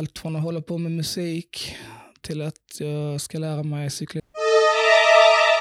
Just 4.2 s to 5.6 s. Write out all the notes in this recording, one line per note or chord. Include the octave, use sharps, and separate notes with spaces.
A4 D#5
D#5 E5 A5 A#5 D6